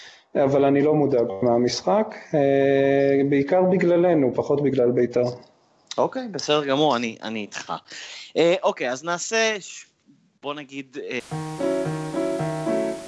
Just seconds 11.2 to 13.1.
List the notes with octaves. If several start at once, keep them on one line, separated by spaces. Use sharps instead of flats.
D#3
F#3 C#4 E4
D#3
F#3 C#4 E4
D#3 E5
F#3 A3 C#4 E4